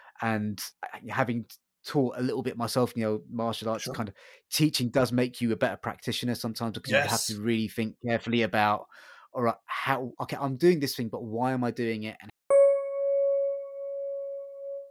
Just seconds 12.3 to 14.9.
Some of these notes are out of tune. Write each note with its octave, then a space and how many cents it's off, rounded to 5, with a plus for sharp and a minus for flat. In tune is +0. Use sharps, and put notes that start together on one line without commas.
C#5 +5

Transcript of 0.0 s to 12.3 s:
and uh, having taught a little bit myself you know martial arts Sure. kind of teaching does make you a better practitioner sometimes because you have to really think carefully about all right how okay i'm doing this thing but why am i doing it and